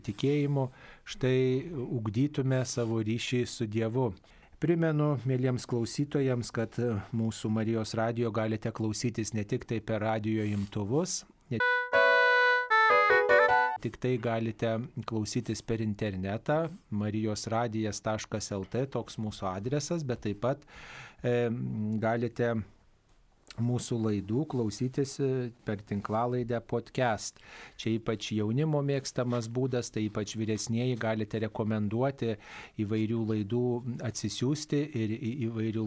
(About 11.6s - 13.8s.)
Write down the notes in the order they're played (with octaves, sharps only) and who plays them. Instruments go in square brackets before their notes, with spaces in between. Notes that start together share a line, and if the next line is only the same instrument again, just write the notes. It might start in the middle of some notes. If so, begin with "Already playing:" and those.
Already playing: [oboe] B4
[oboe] B4 [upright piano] C#5 E5
[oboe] A4
[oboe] G#4 [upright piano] B4 D5
[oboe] F#4 [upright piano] G#4 B4
[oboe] F#4 [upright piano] B4 D5
[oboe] A4
[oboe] B4 [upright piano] F#5 A5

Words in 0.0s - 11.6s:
tikėjimu štai ugdytume savo ryšį su Dievu. Primenu, mėlyjams klausytojams, kad mūsų Marijos radio galite klausytis ne tik tai per radio imtuvus, Ne